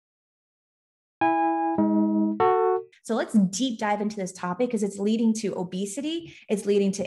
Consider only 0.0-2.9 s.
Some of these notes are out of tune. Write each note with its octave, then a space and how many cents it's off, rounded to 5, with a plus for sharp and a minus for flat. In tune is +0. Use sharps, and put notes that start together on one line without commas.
E4 +0 G#5 -20
G#3 -5 D#4 +40
F#4 +0 A4 +25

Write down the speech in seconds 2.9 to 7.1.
So let's deep dive into this topic because it's leading to obesity, it's leading to